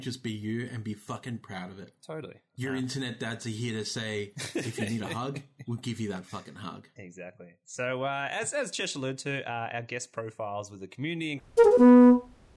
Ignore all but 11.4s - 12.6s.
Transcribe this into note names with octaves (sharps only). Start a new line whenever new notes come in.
A#4
G#4
B4
B3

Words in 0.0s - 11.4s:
just be you and be fucking proud of it. Totally. Your Uh, internet dads are here to say, if you need a hug, we'll give you that fucking hug. Exactly. So, uh, as as Chesh alluded to, uh, our guest profiles with the community and